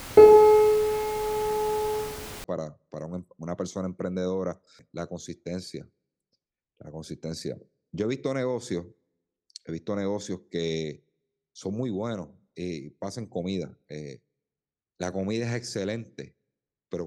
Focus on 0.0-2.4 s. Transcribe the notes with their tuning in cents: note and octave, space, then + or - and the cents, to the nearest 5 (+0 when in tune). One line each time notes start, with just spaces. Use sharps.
G#4 +45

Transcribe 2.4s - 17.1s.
para, para em, una persona emprendedora, la consistencia. La consistencia. Yo he visto negocios, he visto negocios que son muy buenos y pasan comida. Eh, la comida es excelente, pero